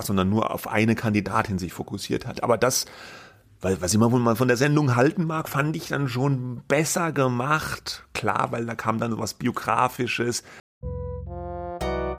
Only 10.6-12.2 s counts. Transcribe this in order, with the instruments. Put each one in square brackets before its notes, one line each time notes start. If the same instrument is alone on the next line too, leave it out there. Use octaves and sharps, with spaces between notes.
[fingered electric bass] C2 F2 [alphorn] B4
[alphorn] F3
[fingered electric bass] C2 F#3 [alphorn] E3 [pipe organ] F#4 D5 [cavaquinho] D#5 F#5 A#5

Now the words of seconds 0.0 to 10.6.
sondern nur auf eine Kandidatin sich fokussiert hat. Aber das weil was immer man von der Sendung halten mag, fand ich dann schon besser gemacht. Klar, weil da kam dann so was Biografisches